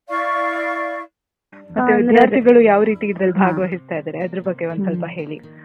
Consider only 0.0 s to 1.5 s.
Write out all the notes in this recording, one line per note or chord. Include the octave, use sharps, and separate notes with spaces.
E4 D5 F5 C#6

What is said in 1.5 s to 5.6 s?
ಮತ್ತೆ ವಿದ್ಯಾರ್ಥಿಗಳು ಯಾವ ರೀತಿ ಇದ್ರಲ್ಲಿ. ಭಾಗವಹಿಸ್ತಾ ಇದಾರೆ ಅದ್ರ ಬಗ್ಗೆ ಒಂದ್ ಸ್ವಲ್ಪ ಹೇಳಿ.